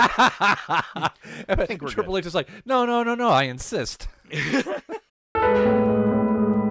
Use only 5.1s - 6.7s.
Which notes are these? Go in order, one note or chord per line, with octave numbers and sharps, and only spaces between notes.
A4
G#3 B4
A2
G#3
A2
G#3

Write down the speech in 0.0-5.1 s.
I think we're Triple good. H is like, no, no, no, no. I insist.